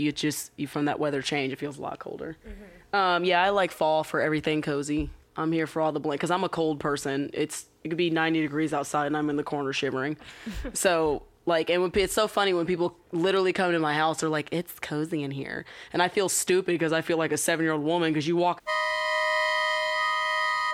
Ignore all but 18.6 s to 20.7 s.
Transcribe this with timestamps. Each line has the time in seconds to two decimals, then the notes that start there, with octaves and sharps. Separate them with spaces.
18.67 D#5 B5 C6